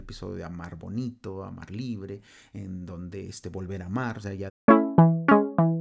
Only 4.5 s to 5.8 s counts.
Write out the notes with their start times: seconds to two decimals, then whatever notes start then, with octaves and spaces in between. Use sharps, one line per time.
4.68 A3 C#4 E4
4.98 E3
5.28 G#3 C#4
5.58 E3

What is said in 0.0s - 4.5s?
episodio de amar bonito, amar libre, en donde este volver a amar, o sea, ya